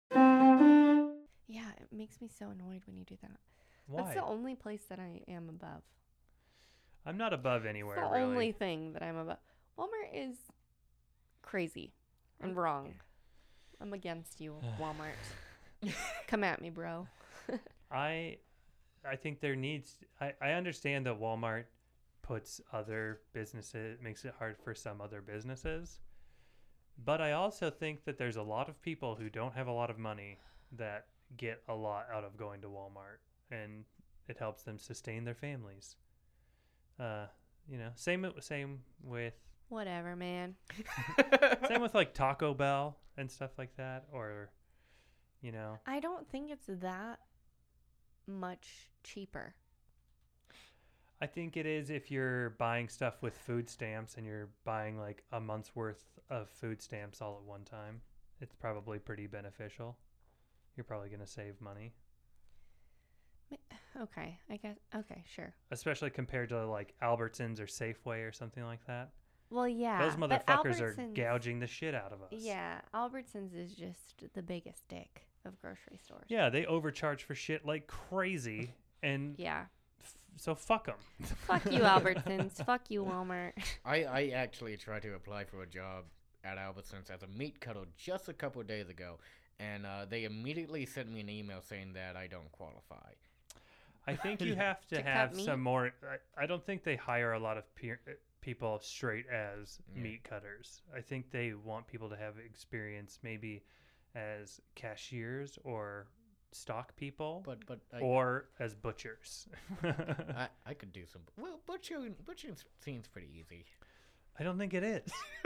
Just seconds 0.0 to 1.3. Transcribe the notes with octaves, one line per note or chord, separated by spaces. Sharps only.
C4
D4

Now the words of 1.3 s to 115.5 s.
Yeah, it makes me so annoyed when you do that. Why? That's the only place that I am above. I'm not above It's anywhere. the really. only thing that I'm above. Walmart is crazy and wrong. I'm against you, Walmart. Come at me, bro. I I think there needs I, I understand that Walmart puts other businesses makes it hard for some other businesses. But I also think that there's a lot of people who don't have a lot of money that get a lot out of going to Walmart and it helps them sustain their families. Uh, you know, same same with Whatever, man. same with like Taco Bell and stuff like that or you know, I don't think it's that much cheaper. I think it is if you're buying stuff with food stamps and you're buying like a month's worth of food stamps all at one time. It's probably pretty beneficial. You're probably going to save money, Okay, I guess. Okay, sure. especially compared to like Albertsons or Safeway or something like that. Well, yeah. Those motherfuckers are gouging the shit out of us. Yeah, Albertsons is just the biggest dick of grocery stores. Yeah, they overcharge for shit like crazy and Yeah. f- so fuck them. Fuck you, Albertsons. Fuck you, Walmart. I I actually tried to apply for a job at Albertsons as a meat cutter just a couple of days ago, and uh, they immediately sent me an email saying that I don't qualify. I think you have to, To have some more. I, I don't think they hire a lot of peer, uh, people straight as Yeah. meat cutters. I think they want people to have experience maybe as cashiers or stock people But but I, or as butchers. I, I could do some. Well, butchering butchering seems pretty easy. I don't think it is.